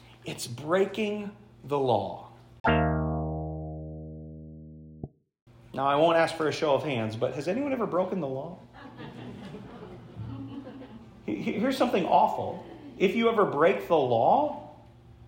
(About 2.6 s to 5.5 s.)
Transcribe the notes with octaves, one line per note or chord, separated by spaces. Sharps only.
D#2 A#3 E5 F5 G5 A5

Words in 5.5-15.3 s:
Now, I won't ask for a show of hands, but has anyone ever broken the law? Here's something awful. If you ever break the law,